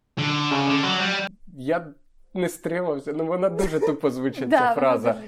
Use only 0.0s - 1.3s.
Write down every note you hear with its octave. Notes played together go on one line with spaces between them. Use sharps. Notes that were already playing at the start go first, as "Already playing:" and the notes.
D3
C#3
D3
F#3
G3